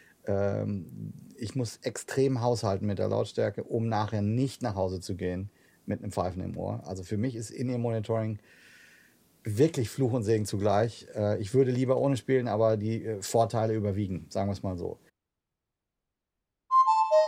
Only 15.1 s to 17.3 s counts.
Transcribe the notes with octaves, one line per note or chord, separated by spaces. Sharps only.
C6
A5
D#5